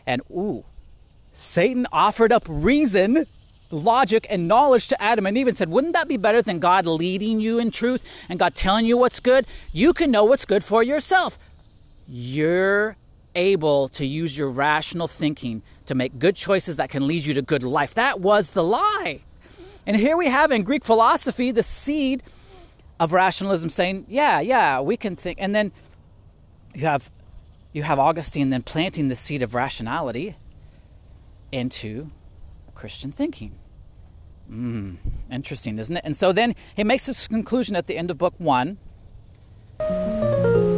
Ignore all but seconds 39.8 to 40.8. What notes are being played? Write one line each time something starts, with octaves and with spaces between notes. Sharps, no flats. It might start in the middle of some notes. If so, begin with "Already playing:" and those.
Already playing: D#5
F#3
A3
A#2 D5
C#5
F3
A#4
F3 G#4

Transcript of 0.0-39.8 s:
And ooh, Satan offered up reason, logic, and knowledge to Adam and Eve and said, Wouldn't that be better than God leading you in truth and God telling you what's good? You can know what's good for yourself. You're able to use your rational thinking to make good choices that can lead you to good life. That was the lie. And here we have in Greek philosophy the seed of rationalism saying, yeah, yeah, we can think. And then you have you have Augustine then planting the seed of rationality into Christian thinking. Mm, interesting, isn't it? And so then he makes this conclusion at the end of book one,